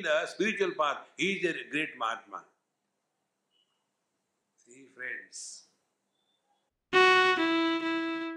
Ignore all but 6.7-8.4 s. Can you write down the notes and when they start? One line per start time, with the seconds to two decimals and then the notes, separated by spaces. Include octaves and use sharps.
6.94 F#4
7.39 E4
7.83 E4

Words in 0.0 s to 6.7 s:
the spiritual path, he is a great Mahatma. See, friends,